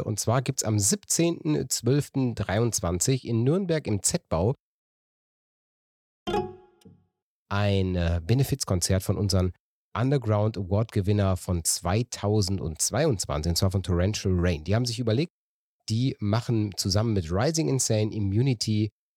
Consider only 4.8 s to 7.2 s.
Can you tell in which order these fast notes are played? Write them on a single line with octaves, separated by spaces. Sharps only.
F4 F5 G#4 F#4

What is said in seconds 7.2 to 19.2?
ein äh, Benefizkonzert von unseren Underground Award-Gewinner von 2022, und zwar von Torrential Rain. Die haben sich überlegt, die machen zusammen mit Rising Insane Immunity